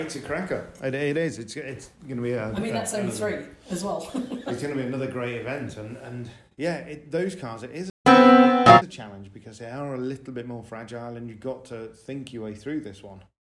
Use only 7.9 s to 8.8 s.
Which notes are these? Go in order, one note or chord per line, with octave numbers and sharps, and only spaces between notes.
B3 C4
A#2 F#3 F5